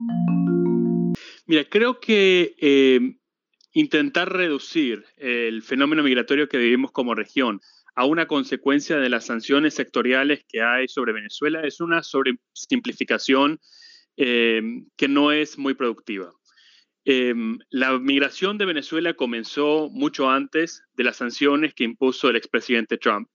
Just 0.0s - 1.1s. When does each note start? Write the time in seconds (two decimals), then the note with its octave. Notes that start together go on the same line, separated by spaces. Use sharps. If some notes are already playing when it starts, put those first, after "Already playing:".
Already playing: A#3
0.09 F3
0.28 C#4
0.47 F4
0.66 A#3
0.85 F3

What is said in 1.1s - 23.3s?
Mira, creo que eh, intentar reducir el fenómeno migratorio que vivimos como región a una consecuencia de las sanciones sectoriales que hay sobre Venezuela es una sobresimplificación eh, que no es muy productiva. Eh, la migración de Venezuela comenzó mucho antes de las sanciones que impuso el expresidente Trump.